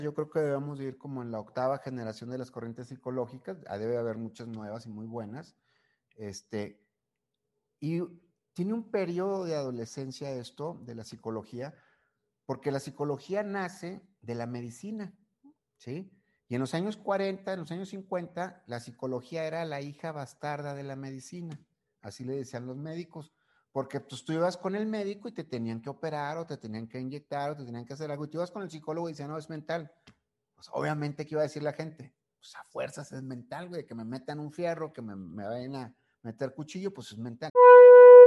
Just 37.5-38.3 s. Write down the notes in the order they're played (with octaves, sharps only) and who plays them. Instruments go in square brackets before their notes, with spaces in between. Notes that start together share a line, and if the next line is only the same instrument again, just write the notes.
[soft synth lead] B4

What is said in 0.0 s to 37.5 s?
Yo creo que debemos ir como en la octava generación de las corrientes psicológicas. Ah, debe haber muchas nuevas y muy buenas. Este, y tiene un periodo de adolescencia esto, de la psicología, porque la psicología nace de la medicina, ¿sí? Y en los años 40, en los años 50, la psicología era la hija bastarda de la medicina, así le decían los médicos, porque pues, tú ibas con el médico y te tenían que operar o te tenían que inyectar o te tenían que hacer algo, y tú ibas con el psicólogo y decían, no, es mental. Pues obviamente, ¿qué iba a decir la gente? Pues a fuerzas es mental, güey, que me metan un fierro, que me, me vayan a meter cuchillo, pues es mental.